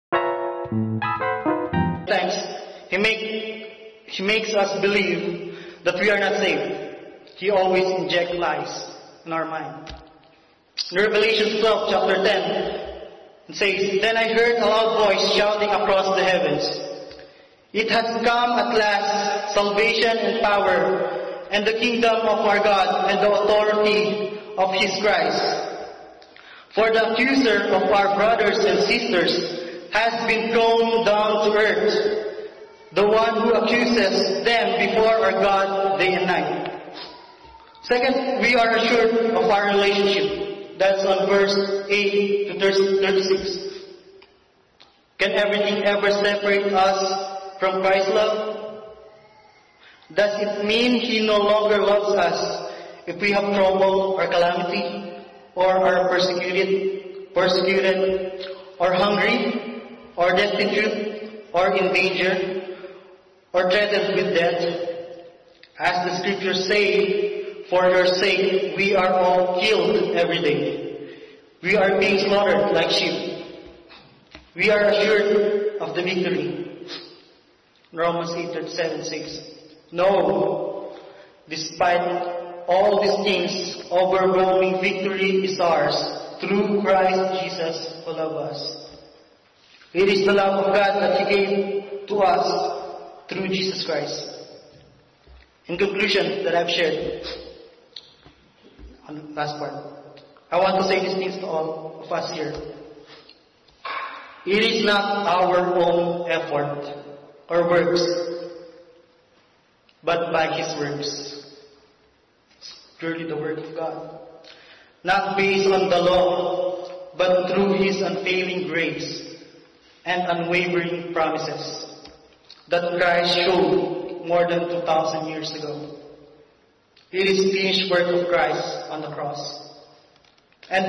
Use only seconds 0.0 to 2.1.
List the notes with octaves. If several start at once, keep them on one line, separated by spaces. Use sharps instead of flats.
F4 B4 C#5 E5 G#5 A#5
A2
G#5 A5 B5 D#6 E6
A4 C5 F#5 B5
D#4 F4 B4
E2 G2 F3 G5 A#5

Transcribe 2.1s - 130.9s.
times, he, make, he makes us believe that we are not saved. He always injects lies in our mind. Revelation 12, chapter 10, it says, Then I heard a loud voice shouting across the heavens, It has come at last, salvation and power, and the kingdom of our God and the authority of His Christ. For the accuser of our brothers and sisters has been thrown down to earth, the one who accuses them before our God day and night. Second, we are assured of our relationship. That's on verse 8 to 36. Can everything ever separate us from Christ's love? Does it mean He no longer loves us if we have trouble or calamity, or are persecuted, persecuted, or hungry, or destitute, or in danger, or threatened with death? As the scriptures say, for your sake we are all killed every day. We are being slaughtered like sheep. We are assured of the victory. Romans 8, 37, 6. No, despite all these things, overwhelming victory is ours through Christ Jesus who loves us. It is the love of God that He gave to us through Jesus Christ. In conclusion, that I've shared on last part, I want to say these things to all of us here. It is not our own effort or works but by His works. It's purely the work of God. Not based on the law, but through His unfailing grace and unwavering promises that Christ showed more than 2,000 years ago. It is finished work of Christ on the cross. And